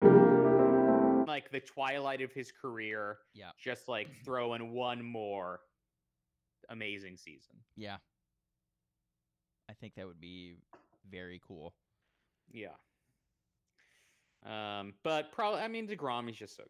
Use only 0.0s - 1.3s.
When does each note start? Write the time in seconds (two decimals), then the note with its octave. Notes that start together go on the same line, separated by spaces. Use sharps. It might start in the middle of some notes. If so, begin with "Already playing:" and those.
0.02 F2 C3 G3 A#3 D4 G4
0.16 A#3
0.30 A#3
0.45 E4 G4
0.58 C4 E4
0.88 A3 C4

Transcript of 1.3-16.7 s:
like the twilight of his career yeah, just like throw in one more amazing season. yeah. I think that would be very cool. Yeah. Um, but probably, I mean, Degrom is just so